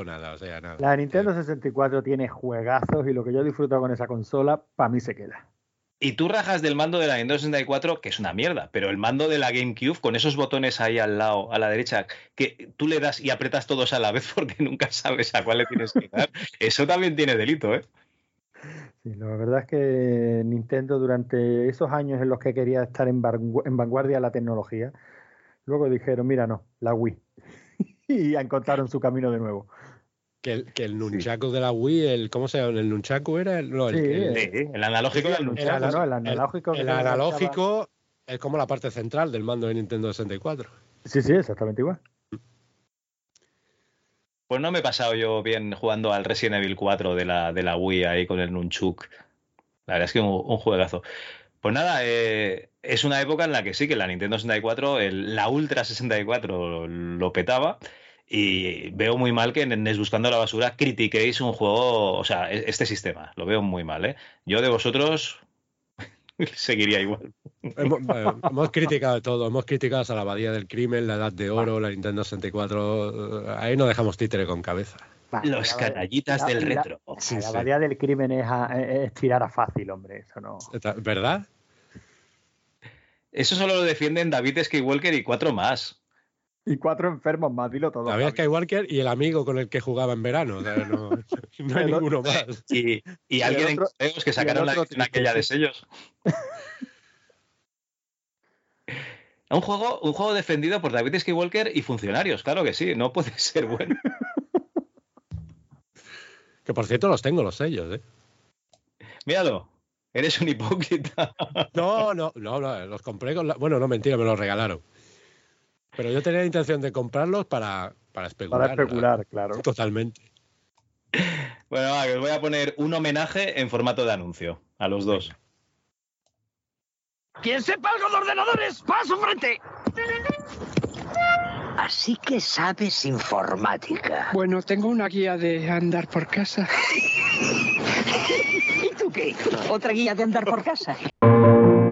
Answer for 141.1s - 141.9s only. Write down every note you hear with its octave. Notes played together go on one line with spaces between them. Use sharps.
A#2
A#2
F3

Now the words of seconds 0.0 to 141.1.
nada. O sea, nada. la Nintendo 64 tiene juegazos y lo que yo he disfrutado con esa consola, para mí se queda. Y tú rajas del mando de la Nintendo 64, que es una mierda, pero el mando de la GameCube, con esos botones ahí al lado, a la derecha, que tú le das y apretas todos a la vez porque nunca sabes a cuál le tienes que dar, eso también tiene delito, ¿eh? Sí, la verdad es que Nintendo durante esos años en los que quería estar en vanguardia de la tecnología, luego dijeron, mira, no, la Wii. y encontraron su camino de nuevo. Que el, que el nunchaku de la Wii, el, ¿cómo se llama? ¿El nunchaku era? El, no, el, Sí, el- analógico del el nunchaku. nunchaku, ana- ¿no? El analógico que el analógico es como la parte central del mando de Nintendo 64. Sí, sí, exactamente igual. Pues no me he pasado yo bien jugando al Resident Evil 4 de la, de la Wii ahí con el Nunchuk. La verdad es que un, un juegazo. Pues nada, eh, es una época en la que sí, que la Nintendo 64, el- la Ultra 64 lo petaba. Y veo muy mal que en NES Buscando la Basura critiquéis un juego, o sea, e- este sistema. Lo veo muy mal, ¿eh? Yo de vosotros seguiría igual. Hemos, hemos criticado todo, hemos criticado a la abadía del crimen, la edad de oro, la Nintendo 64. eh, Ahí no dejamos títere con cabeza. Los la- canallitas la- del la- retro. Sí, la sí. variedad del crimen es, a- es tirar a fácil, hombre. Eso no. ¿Verdad? Eso solo lo defienden David Skywalker y cuatro más. Y cuatro enfermos más, dilo todo. Javi. Skywalker y el amigo con el que jugaba en verano. o sea, no, no hay ninguno más. Y, alguien en otro- correos que sacaron la edición aquella de sellos. un juego, un juego defendido por David Skywalker y funcionarios, claro que sí, no puede ser bueno. Que por cierto los tengo los sellos, ¿eh? Míralo, eres un hipócrita. No, no, no, no, los compré con la... Bueno, no, mentira, me los regalaron. Pero yo tenía la intención de comprarlos para, para especular. Para especular, claro. Totalmente. Bueno, va, que os voy a poner un homenaje en formato de anuncio a los dos. Quien sepa algo de ordenadores, va a su frente. Así que sabes informática. Bueno, tengo una guía de andar por casa. ¿Y tú qué? ¿Otra guía de andar por casa?